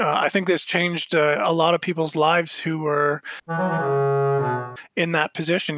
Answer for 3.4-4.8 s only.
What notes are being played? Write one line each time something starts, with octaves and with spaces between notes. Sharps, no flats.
E3
F#3
E3
C#3
B2